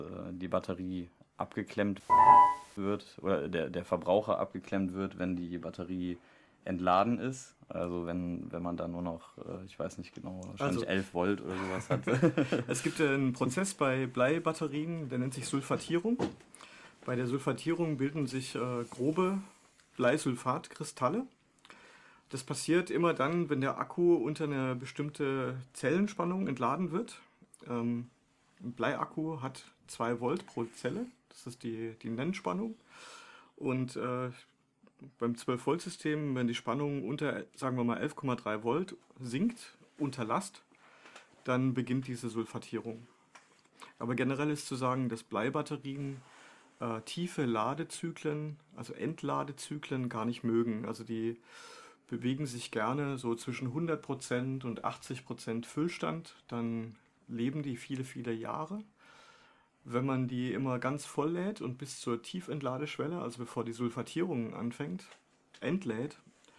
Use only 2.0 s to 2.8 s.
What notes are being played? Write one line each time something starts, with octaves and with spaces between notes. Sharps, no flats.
B5
A5
G#5 B5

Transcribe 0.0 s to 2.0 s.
äh, die Batterie abgeklemmt